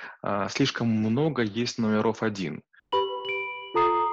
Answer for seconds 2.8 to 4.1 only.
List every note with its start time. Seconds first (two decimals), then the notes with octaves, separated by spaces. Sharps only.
2.92 G4 B4 B5 F#7
3.25 D7 F#7
3.74 F4 A4 A#5 D#6 C7